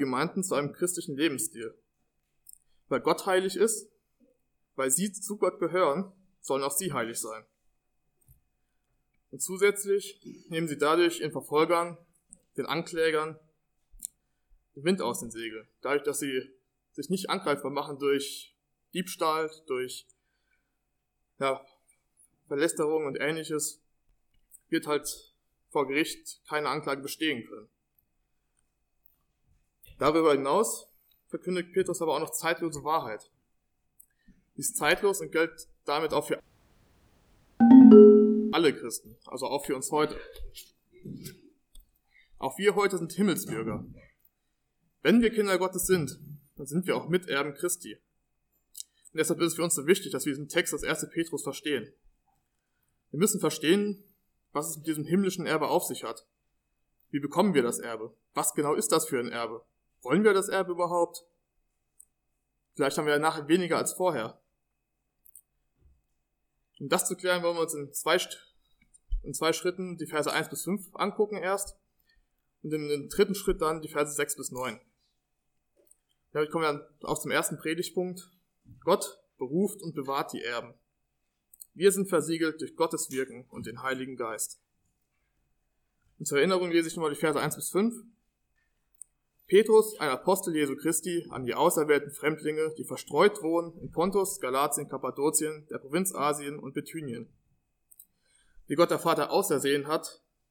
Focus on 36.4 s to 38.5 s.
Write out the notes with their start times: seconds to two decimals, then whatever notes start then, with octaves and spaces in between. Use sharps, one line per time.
37.60 A#3
37.71 C4
37.81 A3
37.91 G#4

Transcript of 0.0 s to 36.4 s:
Gemeinden zu einem christlichen Lebensstil. Weil Gott heilig ist, weil sie zu Gott gehören, sollen auch sie heilig sein. Und zusätzlich nehmen sie dadurch in Verfolgern, den Anklägern, den Wind aus den Segeln. Dadurch, dass sie sich nicht angreifbar machen durch Diebstahl, durch ja, Verlästerung und ähnliches, wird halt vor Gericht keine Anklage bestehen können. Darüber hinaus verkündigt Petrus aber auch noch zeitlose Wahrheit. Die ist zeitlos und gilt damit auch für